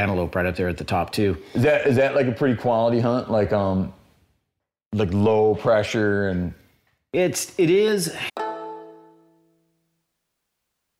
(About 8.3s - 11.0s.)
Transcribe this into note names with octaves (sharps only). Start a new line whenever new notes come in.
E3 A4